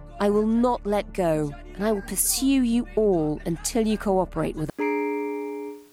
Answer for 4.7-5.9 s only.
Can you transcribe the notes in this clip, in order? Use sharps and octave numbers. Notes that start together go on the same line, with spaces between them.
D4 G#4 A#5 C7 D7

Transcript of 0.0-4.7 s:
I will not let go, and I will pursue you all until you cooperate with